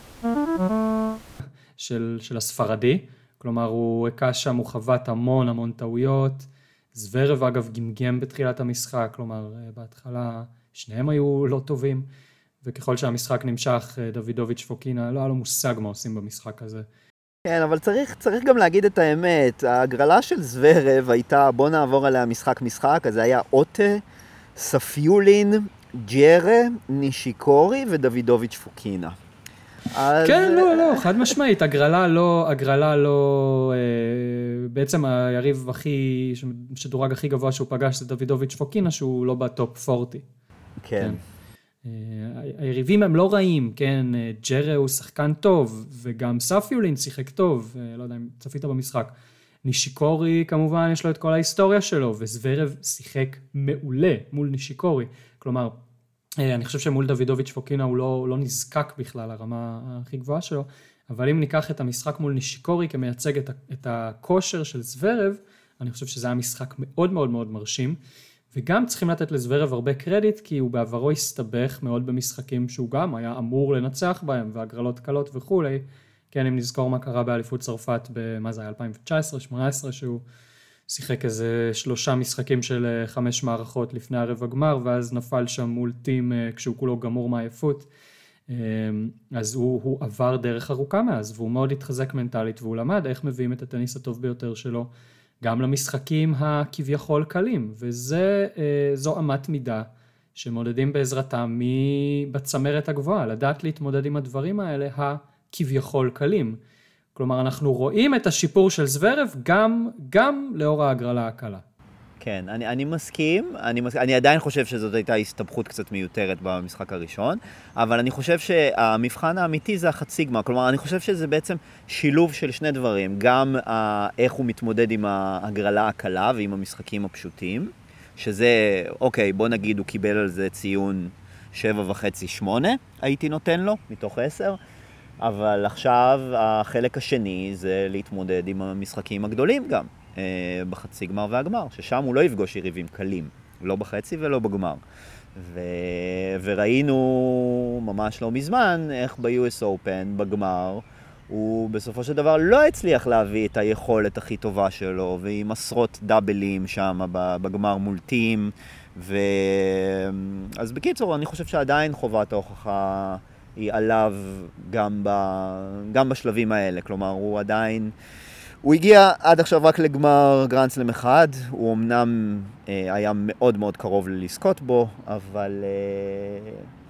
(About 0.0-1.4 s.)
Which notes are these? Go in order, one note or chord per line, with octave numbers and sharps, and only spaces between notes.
A#3
D4
E4
F#3
A3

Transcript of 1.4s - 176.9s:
של, של הספרדי. כלומר הוא הכה שם, הוא חבט המון המון טעויות. זוורב אגב גמגם בתחילת המשחק, כלומר בהתחלה שניהם היו לא טובים, וככל שהמשחק נמשך דוידוביץ' פוקינה לא היה לו מושג מה עושים במשחק הזה. כן, אבל צריך, צריך גם להגיד את האמת, ההגרלה של זוורב הייתה, בוא נעבור עליה משחק משחק, אז זה היה אוטה, ספיולין, ג'רה, נישיקורי ודוידוביץ' פוקינה. אז... כן, לא, לא, חד משמעית, הגרלה לא, הגרלה לא, אה, בעצם היריב הכי, שדורג הכי גבוה שהוא פגש זה דוידוביץ' פוקינה, שהוא לא בטופ 40. כן. כן. אה, היריבים הם לא רעים, כן, אה, ג'רה הוא שחקן טוב, וגם ספיולין שיחק טוב, לא יודע אם צפית במשחק. נישיקורי כמובן יש לו את כל ההיסטוריה שלו, וזוורב שיחק מעולה מול נישיקורי. כלומר, אה, אני חושב שמול דוידוביץ' פוקינה הוא לא, לא נזקק בכלל לרמה הכי גבוהה שלו, אבל אם ניקח את המשחק מול נישיקורי כמייצג את, את הכושר של זוורב, אני חושב שזה היה משחק מאוד מאוד מאוד מרשים, וגם צריכים לתת לזוורב הרבה קרדיט, כי הוא בעברו הסתבך מאוד במשחקים שהוא גם היה אמור לנצח בהם, והגרלות קלות וכולי. כן, אם נזכור מה קרה באליפות צרפת, במה זה היה, 2019-2018, שהוא שיחק איזה שלושה משחקים של אה, חמש מערכות לפני הרבע גמר, ואז נפל שם מול טים אה, כשהוא כולו גמור מעייפות. אה, אז הוא, הוא עבר דרך ארוכה מאז, והוא מאוד התחזק מנטלית, והוא למד איך מביאים את הטניס הטוב ביותר שלו גם למשחקים הכביכול קלים, וזו אמת מידה שמודדים בעזרתם בצמרת הגבוהה, לדעת להתמודד עם הדברים האלה הכביכול קלים. כלומר, אנחנו רואים את השיפור של זוורב גם, גם לאור ההגרלה הקלה. כן, אני, אני מסכים, אני, מס... אני עדיין חושב שזאת הייתה הסתבכות קצת מיותרת במשחק הראשון, אבל אני חושב שהמבחן האמיתי זה החצי גמר, כלומר אני חושב שזה בעצם שילוב של שני דברים, גם uh, איך הוא מתמודד עם ההגרלה הקלה ועם המשחקים הפשוטים, שזה, אוקיי, בוא נגיד הוא קיבל על זה ציון שבע וחצי, שמונה, הייתי נותן לו, מתוך עשר, אבל עכשיו החלק השני זה להתמודד עם המשחקים הגדולים גם, אה, בחצי גמר והגמר, ששם הוא לא יפגוש יריבים קלים, לא בחצי ולא בגמר. ו... וראינו ממש לא מזמן איך ב-US Open, בגמר, הוא בסופו של דבר לא הצליח להביא את היכולת הכי טובה שלו, ועם עשרות דאבלים שם בגמר מול טים. ו... אז בקיצור, אני חושב שעדיין חובת ההוכחה היא עליו גם, ב... גם בשלבים האלה. כלומר, הוא עדיין... הוא הגיע עד עכשיו רק לגמר גרנדסלם אחד, הוא אמנם אה, היה מאוד מאוד קרוב ללזכות בו, אבל אה,